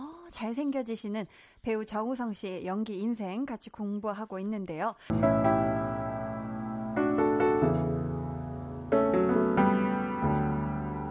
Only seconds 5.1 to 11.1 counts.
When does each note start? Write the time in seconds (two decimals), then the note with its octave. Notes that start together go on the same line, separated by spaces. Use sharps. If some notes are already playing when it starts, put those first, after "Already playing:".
Already playing: B1 A2 E3
5.23 C#4 E4
5.44 E4 G4
6.96 D4 F#4
7.18 F#4 A4
7.40 F#4 A4
7.62 E2 C#3 E3
8.92 A3 C#4
9.14 F#3
9.29 B3
9.35 F#3 A3
9.57 G3 B3
10.22 D2 D3 F#3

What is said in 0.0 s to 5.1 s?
잘생겨지시는 배우 정우성 씨의 연기 인생 같이 공부하고 있는데요.